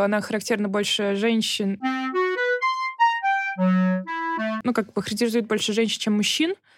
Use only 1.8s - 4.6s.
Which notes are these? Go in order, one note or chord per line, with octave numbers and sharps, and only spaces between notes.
C4
F#4
B4
C6
A#5
G5
F#3
E4
A3